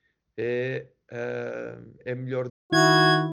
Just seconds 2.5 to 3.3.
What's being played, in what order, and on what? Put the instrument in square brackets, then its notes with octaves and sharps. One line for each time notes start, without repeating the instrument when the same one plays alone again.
[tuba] D#3 [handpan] E4 [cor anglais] F#4 [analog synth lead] G#6